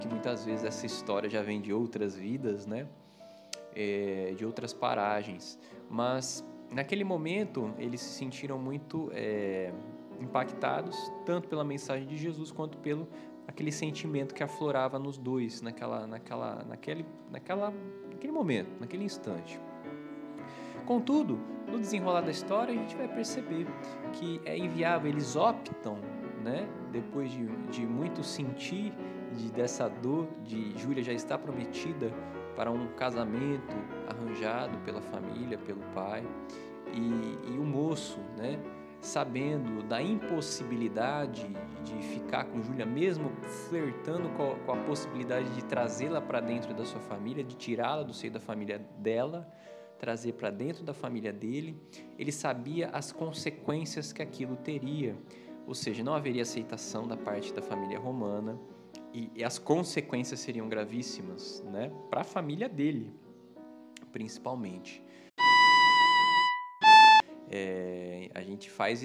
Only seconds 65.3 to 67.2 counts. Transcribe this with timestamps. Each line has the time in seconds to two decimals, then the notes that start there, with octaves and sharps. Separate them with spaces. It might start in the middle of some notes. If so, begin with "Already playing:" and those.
65.41 B5
66.84 A5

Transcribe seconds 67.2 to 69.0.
É, a gente faz